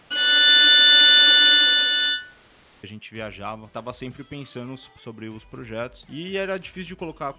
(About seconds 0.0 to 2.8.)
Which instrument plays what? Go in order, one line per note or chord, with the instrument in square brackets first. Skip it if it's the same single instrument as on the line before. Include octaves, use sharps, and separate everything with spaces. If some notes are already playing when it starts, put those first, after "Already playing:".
[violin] F#6 A6